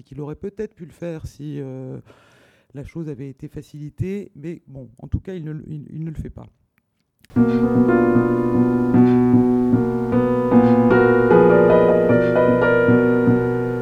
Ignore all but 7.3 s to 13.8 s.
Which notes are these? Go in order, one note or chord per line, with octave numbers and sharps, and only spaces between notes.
B2 A#3
B3
B2
D4 F4
B2 B3
B2
B2
B2
B2 A#3
B2 B3
A#2 B3
A#2 F#4 A#4
F3 G#4 B4
A#4 D5
F3 B4 D#5
B4 D#5
B2 A#4 D5
B4 D#5
B2
A#4 D5
B2
B2